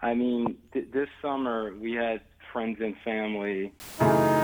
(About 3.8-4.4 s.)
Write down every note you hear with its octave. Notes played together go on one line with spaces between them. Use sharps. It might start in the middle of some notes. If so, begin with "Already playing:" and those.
F#2 C#3 E3 A3 D#4